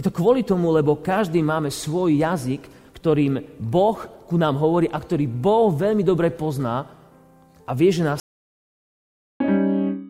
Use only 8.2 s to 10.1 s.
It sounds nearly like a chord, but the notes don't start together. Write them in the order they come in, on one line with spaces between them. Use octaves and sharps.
C#4 D#4 G3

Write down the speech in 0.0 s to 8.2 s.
to kvôli tomu, lebo každý máme svoj jazyk, ktorým Boh ku nám hovorí a ktorý Boh veľmi dobre pozná a vie, že nás